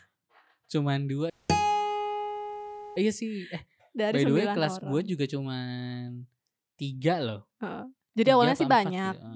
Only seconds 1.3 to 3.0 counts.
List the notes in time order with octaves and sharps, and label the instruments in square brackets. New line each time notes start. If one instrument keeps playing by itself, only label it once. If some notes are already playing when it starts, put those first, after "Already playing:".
[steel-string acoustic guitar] G#4